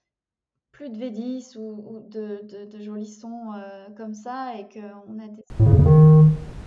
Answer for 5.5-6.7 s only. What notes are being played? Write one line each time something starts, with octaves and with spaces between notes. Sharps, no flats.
A2
C#3
F2
C#3
D#3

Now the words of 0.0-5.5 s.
plus de V10 ou, de, de, jolis sons euh, comme ça et qu'on a des